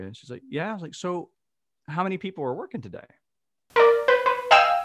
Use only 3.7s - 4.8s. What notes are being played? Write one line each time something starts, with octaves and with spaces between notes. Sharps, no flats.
A#4 D5
B4
B4
D#5 F5 G5 G#5 D#6 E6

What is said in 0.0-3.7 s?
And she's like, yeah. I was like, so how many people are working today?